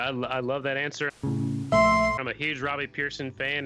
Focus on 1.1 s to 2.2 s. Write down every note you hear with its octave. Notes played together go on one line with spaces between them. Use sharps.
A2 C#3
A#1 A3 E5 C6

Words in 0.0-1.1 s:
I, I love that answer.